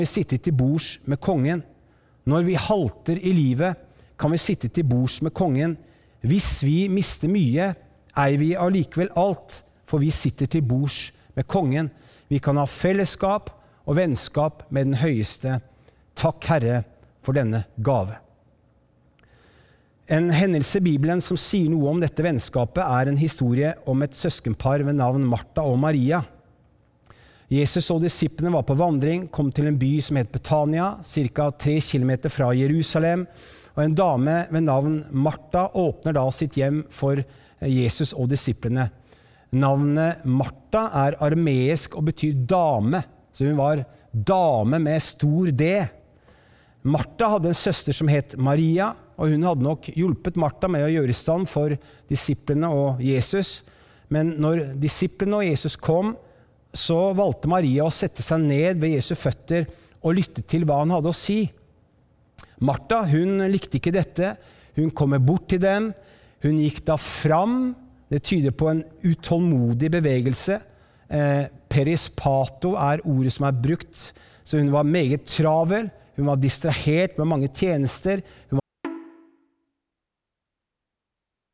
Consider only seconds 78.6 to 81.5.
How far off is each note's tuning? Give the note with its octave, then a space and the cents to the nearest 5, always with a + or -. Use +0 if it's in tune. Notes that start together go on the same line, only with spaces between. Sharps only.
C#4 +0 E4 +0